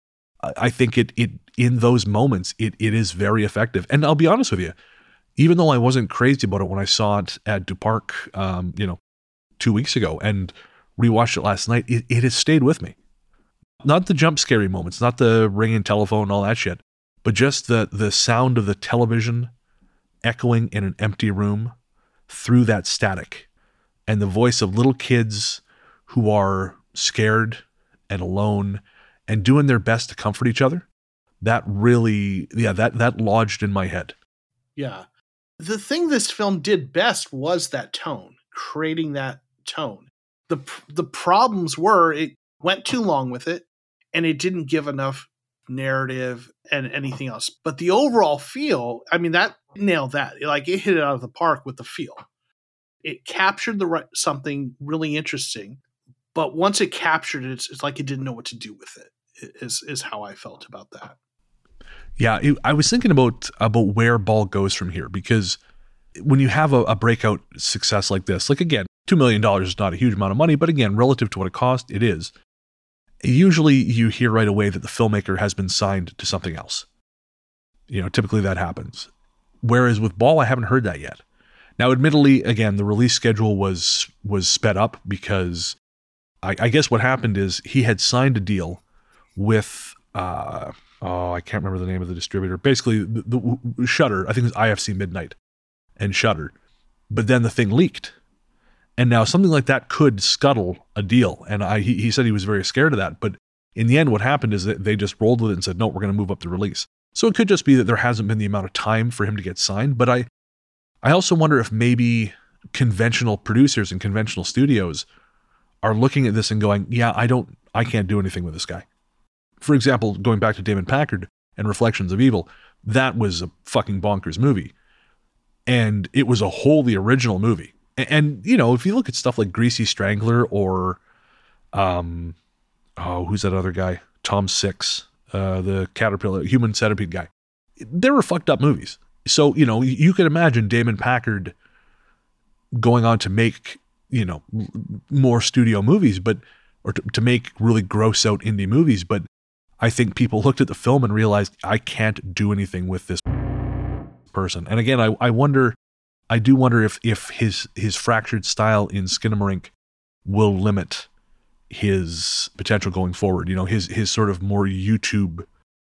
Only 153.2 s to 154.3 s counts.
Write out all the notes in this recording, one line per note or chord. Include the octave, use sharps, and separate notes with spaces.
B1 F#2 B2 D3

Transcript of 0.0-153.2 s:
I think it it in those moments it it is very effective. And I'll be honest with you, even though I wasn't crazy about it when I saw it at Du Parc, um, you know, two weeks ago and rewatched it last night, it, it has stayed with me. Not the jump scary moments, not the ringing telephone, all that shit, but just the the sound of the television echoing in an empty room through that static, and the voice of little kids who are scared and alone and doing their best to comfort each other. That really, yeah, that that lodged in my head. Yeah. The thing this film did best was that tone, creating that tone. The the problems were it went too long with it and it didn't give enough narrative and anything else. But the overall feel, I mean, that nailed that. Like it hit it out of the park with the feel. It captured the right, something really interesting, but once it captured it, it's, it's like it didn't know what to do with it. Is is how I felt about that. Yeah, it, I was thinking about about where Ball goes from here because when you have a, a breakout success like this, like again, two million dollars is not a huge amount of money, but again, relative to what it cost, it is usually you hear right away that the filmmaker has been signed to something else. You know, typically that happens. Whereas with Ball, I haven't heard that yet. Now, admittedly, again, the release schedule was was sped up because I, I guess what happened is he had signed a deal with uh, oh, I can't remember the name of the distributor. Basically, the, the Shudder. I think it was IFC Midnight and Shudder. But then the thing leaked and now something like that could scuttle a deal. And I, he, he said he was very scared of that. But in the end, what happened is that they just rolled with it and said, no, we're going to move up the release. So it could just be that there hasn't been the amount of time for him to get signed. But I, I also wonder if maybe conventional producers and conventional studios are looking at this and going, yeah, I don't, I can't do anything with this guy. For example, going back to Damon Packard and Reflections of Evil, that was a fucking bonkers movie. And it was a wholly original movie. And, and, you know, if you look at stuff like Greasy Strangler or, um, oh, who's that other guy? Tom Six, uh, the Caterpillar, Human Centipede guy. They were fucked up movies. So you know, you can imagine Damon Packard going on to make you know more studio movies, but or to, to make really gross out indie movies, but I think people looked at the film and realized I can't do anything with this